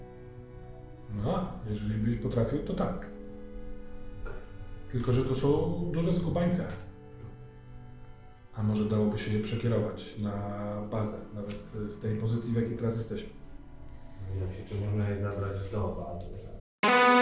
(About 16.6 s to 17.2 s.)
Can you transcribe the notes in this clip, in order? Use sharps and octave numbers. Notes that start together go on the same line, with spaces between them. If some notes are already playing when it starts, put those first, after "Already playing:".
G#3
B3